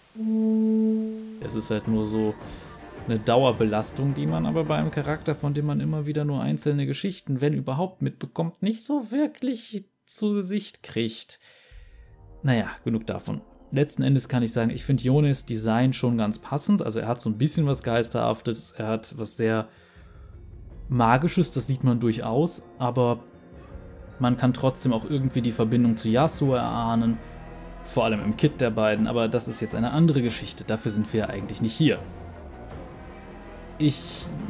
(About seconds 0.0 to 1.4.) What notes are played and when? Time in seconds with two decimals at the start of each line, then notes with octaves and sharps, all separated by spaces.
0.17 A3